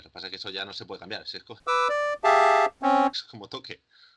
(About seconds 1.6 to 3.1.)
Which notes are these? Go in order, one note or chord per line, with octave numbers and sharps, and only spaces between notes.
B4 D6 E6
D5
G4 G#4 E5 F5 A5
C4 C#4